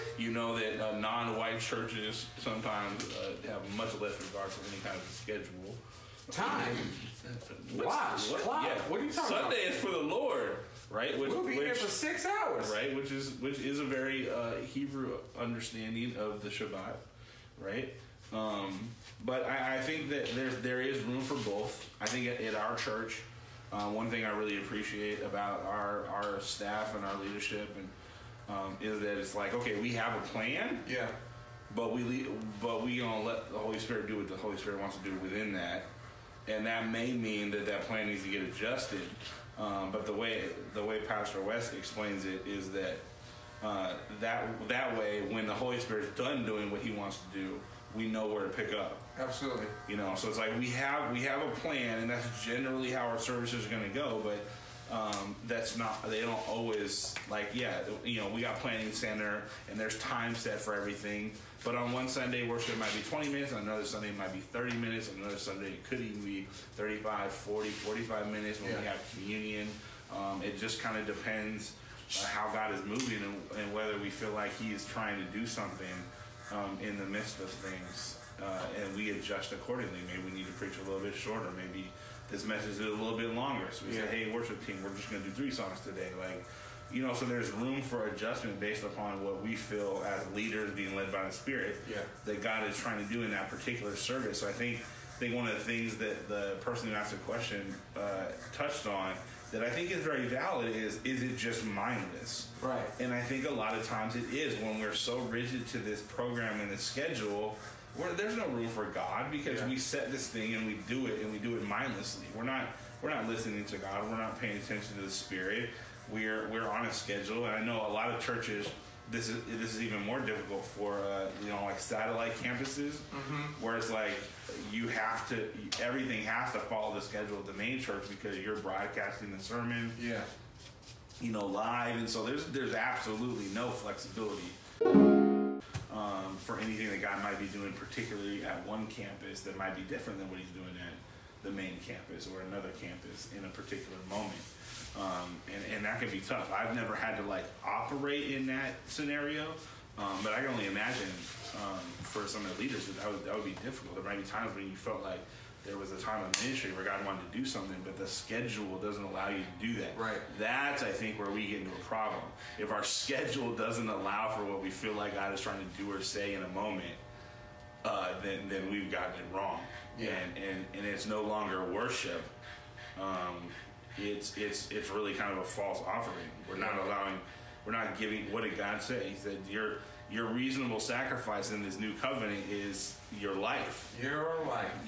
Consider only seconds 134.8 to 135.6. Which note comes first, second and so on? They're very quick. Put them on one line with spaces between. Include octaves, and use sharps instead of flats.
A#4 F#4 C#4 G#3 F4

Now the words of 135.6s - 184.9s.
um, for anything that God might be doing, particularly at one campus that might be different than what He's doing at the main campus or another campus in a particular moment, um, and and that can be tough. I've never had to like operate in that scenario, um, but I can only imagine um, for some of the leaders that that would, that would be difficult. There might be times when you felt like there was a time of ministry where God wanted to do something, but the schedule doesn't allow you to do that. Right. That's, I think, where we get into a problem. If our schedule doesn't allow for what we feel like God is trying to do or say in a moment, uh, then then we've gotten it wrong. Yeah. And, and and it's no longer worship. Um, it's it's it's really kind of a false offering. We're not allowing. We're not giving. What did God say? He said, "Your your reasonable sacrifice in this new covenant is your life." Your life.